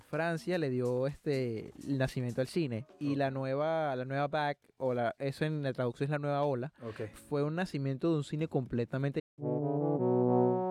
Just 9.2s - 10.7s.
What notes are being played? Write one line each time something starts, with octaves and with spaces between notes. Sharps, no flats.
B2 D3
C#3
E3
B2 F#3
F#3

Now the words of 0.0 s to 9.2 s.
Francia le dio este el nacimiento al cine y Ok. la nueva, la nueva back o la, eso en la traducción es la nueva ola, fue un nacimiento de un cine completamente